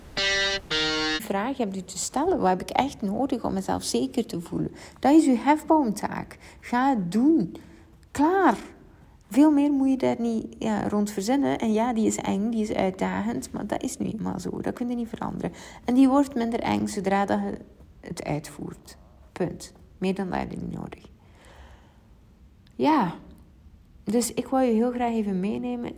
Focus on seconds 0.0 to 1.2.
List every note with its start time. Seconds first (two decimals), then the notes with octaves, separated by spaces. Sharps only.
0.17 G3
0.71 D#3